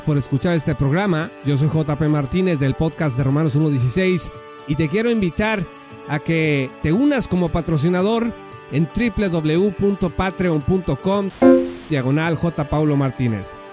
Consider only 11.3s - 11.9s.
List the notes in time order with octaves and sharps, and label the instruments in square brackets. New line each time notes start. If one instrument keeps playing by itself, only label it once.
[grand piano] C4 F4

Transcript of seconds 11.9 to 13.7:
diagonal J. Paulo Martínez.